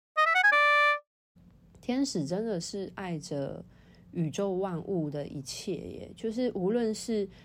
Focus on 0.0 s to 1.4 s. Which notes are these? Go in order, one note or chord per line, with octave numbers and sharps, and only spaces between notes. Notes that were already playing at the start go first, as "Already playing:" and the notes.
D#5
E5
F#5
G#5
D5